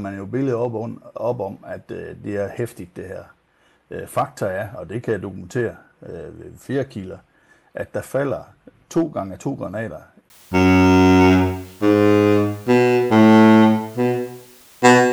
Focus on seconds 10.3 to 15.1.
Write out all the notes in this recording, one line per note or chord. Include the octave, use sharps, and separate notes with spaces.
F#2
G#2
B2
A2
B2
B2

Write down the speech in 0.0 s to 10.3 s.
man jo billedet op, on, op om, at øh, det er hæftigt det her. Øh, fakta er, og det kan jeg dokumentere øh, ved flere kilder, at der falder to gange to granater,